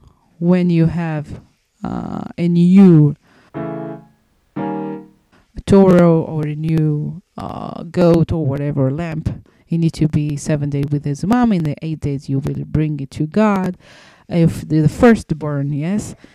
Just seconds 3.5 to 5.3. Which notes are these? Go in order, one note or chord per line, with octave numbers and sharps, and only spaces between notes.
C#3 E3 A3
D#3 G3 A#3 C#4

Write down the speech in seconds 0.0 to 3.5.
when you have uh, a new